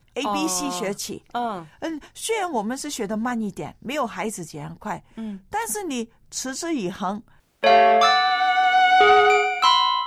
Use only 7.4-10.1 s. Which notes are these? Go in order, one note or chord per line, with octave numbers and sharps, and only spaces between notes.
A3 G4 C#5 F5
F#5 D6 E6 A6
G#4
D7
B5 C6 E6